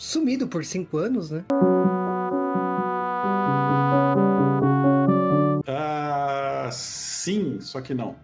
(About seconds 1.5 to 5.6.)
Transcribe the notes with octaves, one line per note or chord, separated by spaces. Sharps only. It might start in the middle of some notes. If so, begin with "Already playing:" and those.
Already playing: B3 C#4
F#3
F#3
F#4
B3 C#4
F#3
F#3
F#4
G3
C#3
C#3
C#4
G3 B3
C#3
C#3 F#4
C#4
F#3 D5
D3